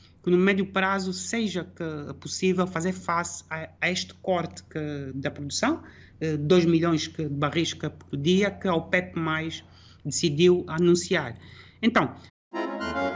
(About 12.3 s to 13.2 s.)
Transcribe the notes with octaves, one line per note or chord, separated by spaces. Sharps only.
G#3 C4 E4 F4 A#5
C#4
E2 A3 C6 F6 F#6
F#2 C#4 F5